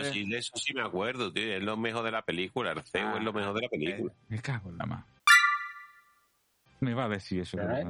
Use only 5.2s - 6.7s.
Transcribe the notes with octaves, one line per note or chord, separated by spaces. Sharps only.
D6 F6 A6 B6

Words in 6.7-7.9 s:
Me va a decir eso. Pero,